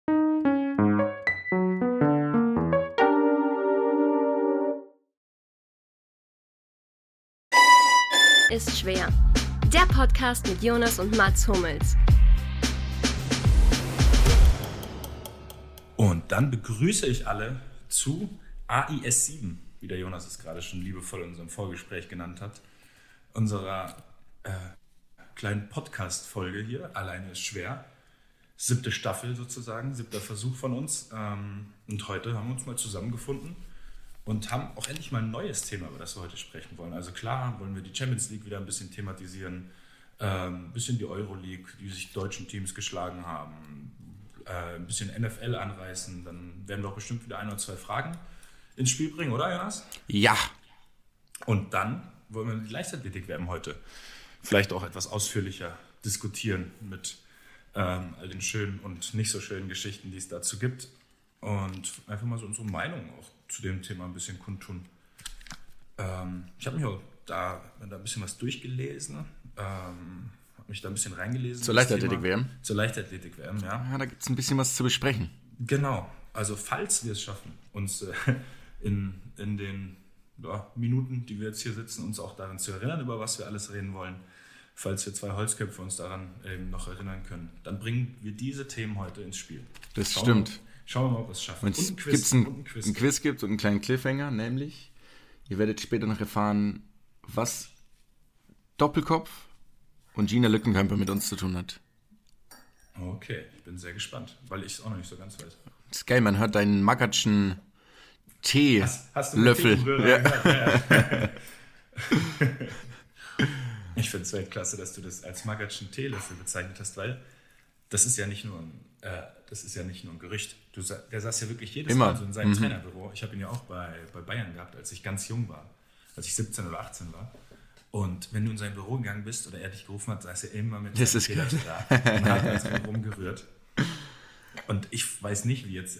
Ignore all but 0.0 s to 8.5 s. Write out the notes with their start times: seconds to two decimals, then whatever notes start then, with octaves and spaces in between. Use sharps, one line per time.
0.08 D#4
0.45 C#4
0.78 G#2
0.99 C#5
1.27 B6
1.52 F#3
1.81 B3
2.01 D3
2.34 A#3
2.56 E2
2.73 C#5
2.98 C#4 D4 G4 A#4
7.54 B5
8.12 A6